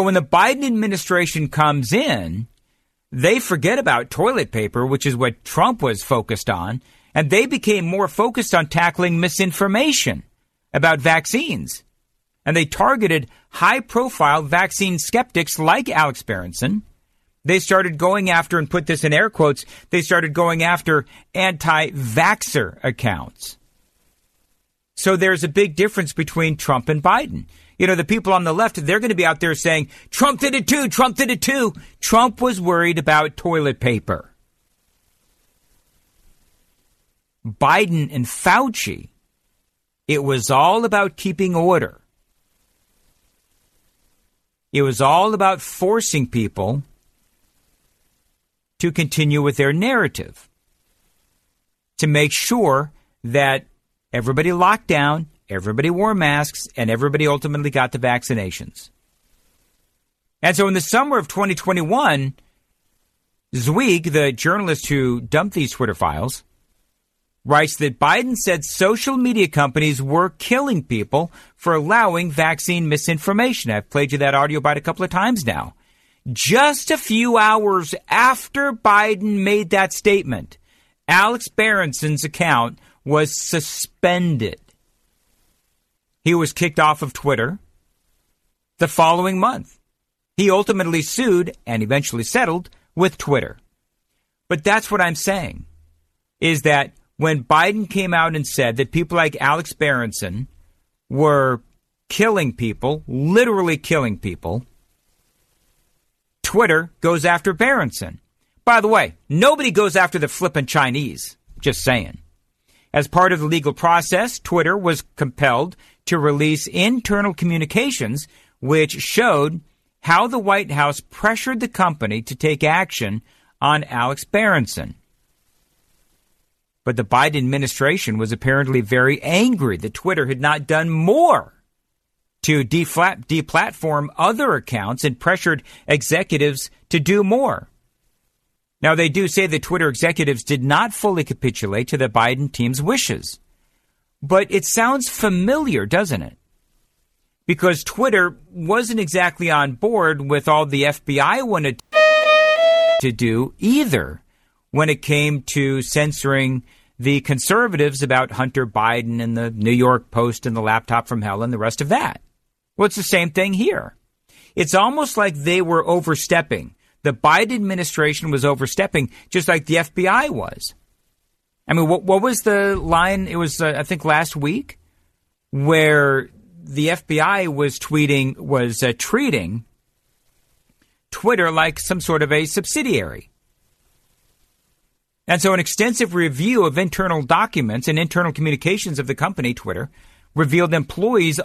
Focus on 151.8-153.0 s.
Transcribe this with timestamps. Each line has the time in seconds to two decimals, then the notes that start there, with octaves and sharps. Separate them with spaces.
151.94 D#5
152.26 D#5
152.59 E5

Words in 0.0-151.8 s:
when the Biden administration comes in, they forget about toilet paper, which is what Trump was focused on, and they became more focused on tackling misinformation about vaccines and they targeted high profile vaccine skeptics like Alex Berenson. They started going after, and put this in air quotes, they started going after anti vaxxer accounts. So there's a big difference between Trump and Biden. You know, the people on the left, they're going to be out there saying, Trump did it too, Trump did it too. Trump was worried about toilet paper. Biden and Fauci, it was all about keeping order. It was all about forcing people to continue with their narrative, to make sure that everybody locked down, everybody wore masks, and everybody ultimately got the vaccinations. And so in the summer of 2021, Zweig, the journalist who dumped these Twitter files, writes that Biden said social media companies were killing people for allowing vaccine misinformation. I've played you that audio bite a couple of times now. Just a few hours after Biden made that statement, Alex Berenson's account was suspended. He was kicked off of Twitter the following month. He ultimately sued and eventually settled with Twitter. But that's what I'm saying is that when Biden came out and said that people like Alex Berenson were killing people, literally killing people, Twitter goes after Berenson. By the way, nobody goes after the flippant Chinese. Just saying. As part of the legal process, Twitter was compelled to release internal communications which showed how the White House pressured the company to take action on Alex Berenson. But the Biden administration was apparently very angry that Twitter had not done more to deplatform other accounts and pressured executives to do more. Now, they do say that Twitter executives did not fully capitulate to the Biden team's wishes. But it sounds familiar, doesn't it? Because Twitter wasn't exactly on board with all the FBI wanted